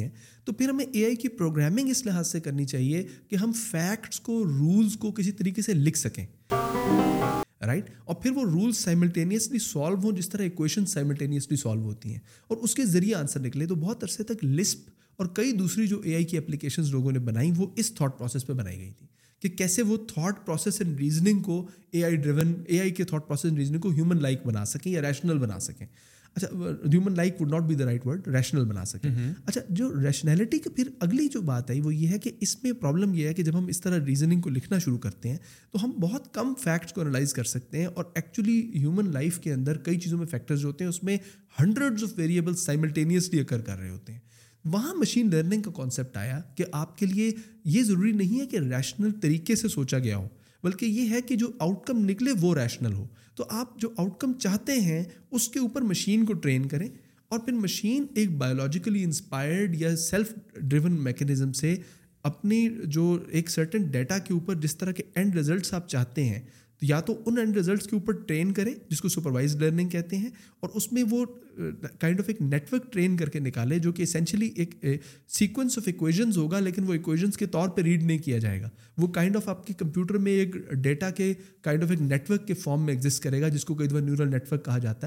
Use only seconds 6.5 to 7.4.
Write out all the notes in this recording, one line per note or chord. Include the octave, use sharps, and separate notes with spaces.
C3 A#3
B3
D#3 G3
C4
C3 C#4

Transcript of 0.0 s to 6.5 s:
ہے، تو پھر ہمیں اے آئی کی پروگرامنگ اس لحاظ سے کرنی چاہیے کہ ہم فیکٹس کو رولس کو کسی طریقے سے لکھ سکیں